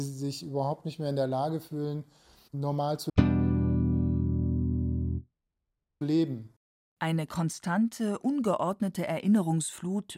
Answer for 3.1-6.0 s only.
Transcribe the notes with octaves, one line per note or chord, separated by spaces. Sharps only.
E2 B2 G3 D4